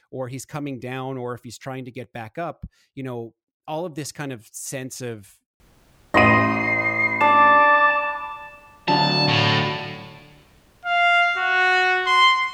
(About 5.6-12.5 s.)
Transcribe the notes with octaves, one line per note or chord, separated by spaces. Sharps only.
A1 D#5 B5 C6 D#6 C7 D#7
D4 D5 A5 D6
D3 F#3 A5
A2
F5
F#4
C6